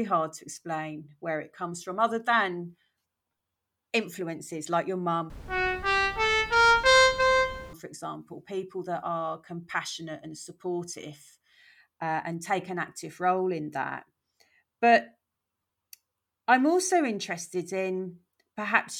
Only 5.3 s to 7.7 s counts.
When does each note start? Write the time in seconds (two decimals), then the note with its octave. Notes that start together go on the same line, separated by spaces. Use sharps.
5.50 F#4
5.84 G4
6.17 A4
6.51 A#4
6.84 C5
7.18 C5